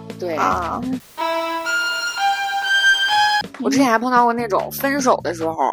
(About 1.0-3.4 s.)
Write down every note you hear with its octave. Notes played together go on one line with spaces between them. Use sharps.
E4
F6
G5
G6
G#5